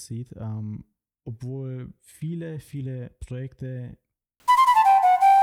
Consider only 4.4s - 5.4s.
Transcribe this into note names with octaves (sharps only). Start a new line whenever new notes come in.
B5
C6
B5
A5
G5
F#5
G5